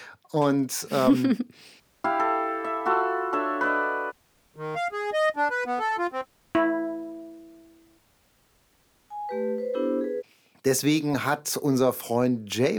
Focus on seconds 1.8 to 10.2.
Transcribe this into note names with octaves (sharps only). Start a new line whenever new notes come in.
E4 G4 F5
A4
E5
F4 F#4 A4
D4 A4 C#5 E5
B4 D5 D#5
D#3
F5
G#4
D#5
D4
B4
B3
A4
F4
C4
E4
G#5
A3 G4 B4
B4 C5
B3 D4 E4 G4 A4 C5
G#4 B4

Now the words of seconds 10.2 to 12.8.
deswegen hat unser Freund J.